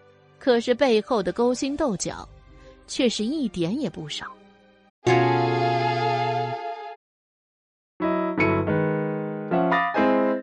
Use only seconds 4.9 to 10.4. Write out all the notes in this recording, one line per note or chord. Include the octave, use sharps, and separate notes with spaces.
B2 C#4 F4 F#4 G#4 A4 F5
F#3 E4 D#5
G1 F#3 E4 A4 C#7 D#7
D#3 G#3 B4
F3 C#4 E5 F#5
F5 B5 D6 D#6 A6 A#6
G#3 C4 E4 C5 D#5 G#5